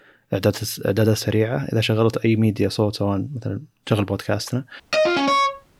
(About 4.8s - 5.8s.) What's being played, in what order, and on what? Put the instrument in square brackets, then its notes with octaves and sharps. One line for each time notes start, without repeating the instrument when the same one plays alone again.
[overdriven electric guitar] D#5
F4
C#4
C#5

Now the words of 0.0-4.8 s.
الاعدادات الاعدادات السريعه إذا شغلت أي ميديا صوت سواء مثلا شغل بودكاستنا